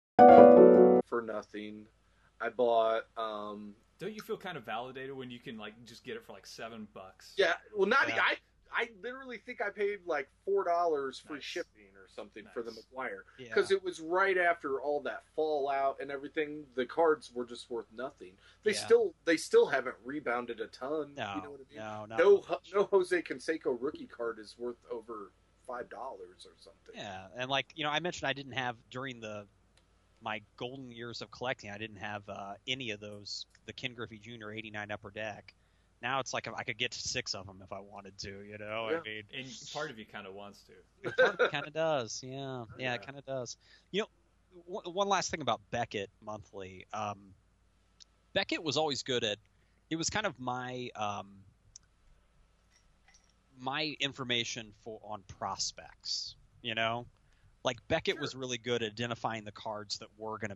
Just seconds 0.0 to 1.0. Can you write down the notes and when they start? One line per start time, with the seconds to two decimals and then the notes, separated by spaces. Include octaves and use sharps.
0.19 B3 D5 F#5
0.28 C#5 F5
0.38 B3 B4 D5
0.57 F#3 A4
0.75 F#3